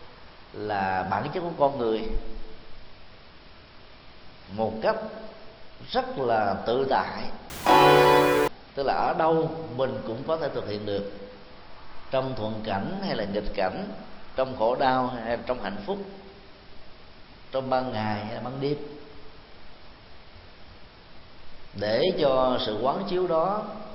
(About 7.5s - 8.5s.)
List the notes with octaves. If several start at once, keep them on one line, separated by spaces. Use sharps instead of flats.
D3 C#4 F#4 A4 B4